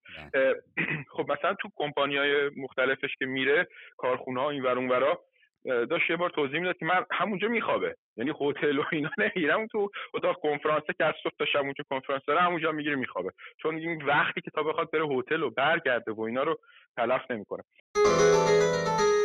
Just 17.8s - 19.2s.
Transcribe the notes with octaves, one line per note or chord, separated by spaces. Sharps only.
G#4
E3 G3 C4 F4 G4
F#4 G#4
G4 A4
G#4 A#4
B4
A#4
A4
G#4 A#4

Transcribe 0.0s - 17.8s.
بله. خب مثلا تو کمپانی های مختلفش که میره کارخونه ها این ور اونورا داشت یه بار توضیح می‌داد که من همونجا میخوابه. یعنی هتل و اینا نمیرم تو اتاق کنفرانس که از صبح تا شب اونجا کنفرانس داره همونجا می‌گیره میخوابه. چون این وقتی که تا بخواد بره هتل و برگرده و اینا رو تلف نمی‌کنه.